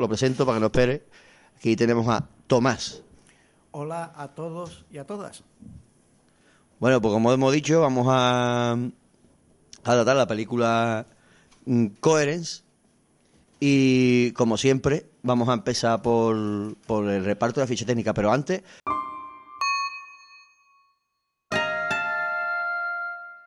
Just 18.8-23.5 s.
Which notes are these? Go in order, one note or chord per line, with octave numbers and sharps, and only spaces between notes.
C6 D6
C#6
D#5 F5 G#5 A#5
A5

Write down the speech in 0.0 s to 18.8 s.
lo presento para que no espere. Aquí tenemos a Tomás. Hola a todos y a todas. Bueno, pues como hemos dicho, vamos a, a tratar la película Coherence. Y como siempre, vamos a empezar por, por el reparto de la ficha técnica, pero antes